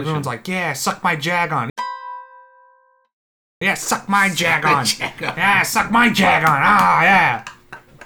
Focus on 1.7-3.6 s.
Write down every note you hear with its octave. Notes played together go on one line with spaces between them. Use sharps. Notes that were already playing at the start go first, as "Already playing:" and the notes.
C5 B5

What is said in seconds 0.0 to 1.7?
Everyone's like, yeah, suck my jag on.